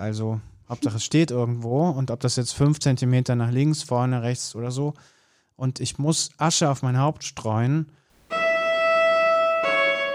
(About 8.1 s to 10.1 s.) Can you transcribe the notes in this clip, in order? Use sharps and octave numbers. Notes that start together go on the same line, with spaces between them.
E5
C#5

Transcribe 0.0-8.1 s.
Also Hauptsache es steht irgendwo. Und ob das jetzt fünf Zentimeter nach links, vorne, rechts oder so. Und ich muss Asche auf mein Haupt streuen.